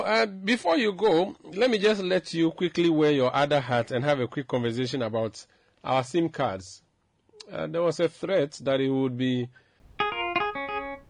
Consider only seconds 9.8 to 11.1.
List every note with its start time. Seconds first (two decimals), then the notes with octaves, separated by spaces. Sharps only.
10.00 G#4
10.12 F4 A#4
10.36 F4
10.40 G#4
10.55 C#4
10.69 G#4